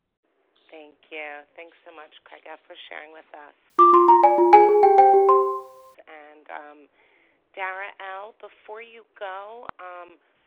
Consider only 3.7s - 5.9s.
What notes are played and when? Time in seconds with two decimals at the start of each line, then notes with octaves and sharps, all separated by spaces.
3.78 F4 D6
3.93 F4 C6
4.08 F4 A#5
4.23 D5 G#5
4.38 F4
4.53 G#4 G#5
4.69 G#4
4.83 G4 G5
4.98 C5 G5
5.14 G4
5.28 C5 C6